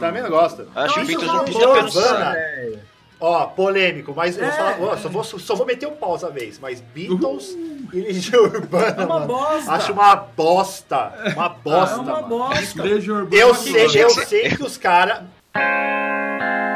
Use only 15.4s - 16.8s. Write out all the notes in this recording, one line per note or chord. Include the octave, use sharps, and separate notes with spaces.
G#3 C#4 F4 C5
G#3 C4 F4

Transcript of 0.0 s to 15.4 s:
Também não gosto. Acho o Beatles isso um não puta gosto, pé no saco. Havana. Ó, polêmico, mas eu É. só, ó, só, vou, só vou meter o pau essa vez. Mas Beatles e Legião Urbana, É uma mano, bosta. acho uma bosta. Uma bosta, É uma mano. bosta. Legião Urbana. Eu que sei, eu que sei que os caras.